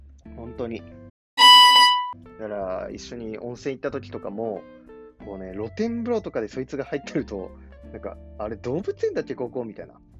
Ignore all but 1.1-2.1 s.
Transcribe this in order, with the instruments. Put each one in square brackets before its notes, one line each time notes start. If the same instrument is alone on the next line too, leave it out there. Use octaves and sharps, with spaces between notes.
[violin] B5